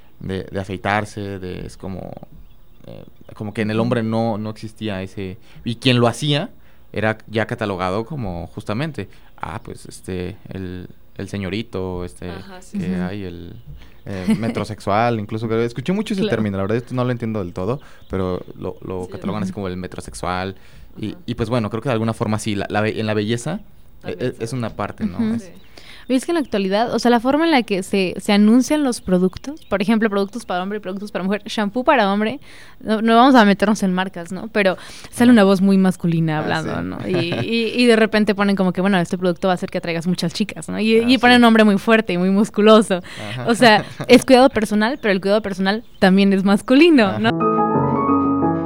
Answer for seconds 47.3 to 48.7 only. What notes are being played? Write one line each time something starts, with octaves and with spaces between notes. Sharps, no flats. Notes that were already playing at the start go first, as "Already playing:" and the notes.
Already playing: E3
A3 D#6
A3 G#5
F#1 A5
B5
C#3 C#6
F#2 D#6
F#2
E3 G#5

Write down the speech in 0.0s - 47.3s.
de, de afeitarse, de, es como, eh, como que en el hombre no, no existía ese, y quien lo hacía era ya catalogado como justamente, ah, pues, este, el, el señorito, este, Ajá, sí, que sí. hay el eh, metrosexual, incluso que escuché mucho ese Claro. término, la verdad esto no lo entiendo del todo, pero lo, lo Sí. catalogan así como el metrosexual y, y pues bueno, creo que de alguna forma sí, la, la en la belleza eh, También eh, se es una parte, ¿no? Es- es que en la actualidad, o sea, la forma en la que se, se anuncian los productos, por ejemplo, productos para hombre y productos para mujer, shampoo para hombre, no, no vamos a meternos en marcas, ¿no? Pero sale una voz muy masculina Ah, hablando, sí. ¿no? Y, y- y de repente ponen como que, bueno, este producto va a hacer que atraigas muchas chicas, ¿no? Y, Ah, y ponen sí. un hombre muy fuerte y muy musculoso. Ajá. O sea, es cuidado personal, pero el cuidado personal también es masculino, ¿no?